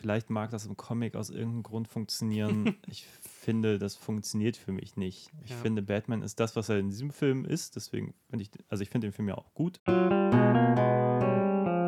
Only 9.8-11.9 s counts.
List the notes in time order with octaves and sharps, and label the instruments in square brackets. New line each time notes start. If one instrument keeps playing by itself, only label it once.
[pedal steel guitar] F#3 [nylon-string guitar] F4
[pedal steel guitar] G3
[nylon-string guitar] B2 [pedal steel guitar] G#3
[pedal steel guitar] A#3
[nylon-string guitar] G#3 [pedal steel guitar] B3
[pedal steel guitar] G3 [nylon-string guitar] C#4
[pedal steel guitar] F3